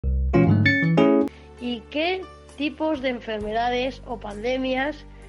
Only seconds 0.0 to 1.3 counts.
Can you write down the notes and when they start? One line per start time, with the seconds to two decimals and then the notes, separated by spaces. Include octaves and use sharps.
0.04 C2
0.33 A#2 E3 G#3 C#4 F4 F#4
0.47 G#2 D3 F#3 A3
0.65 C#4 A6 C#7
0.83 E3
0.97 A3 C#4 E4 G#4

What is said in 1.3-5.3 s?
¿Y qué tipos de enfermedades o pandemias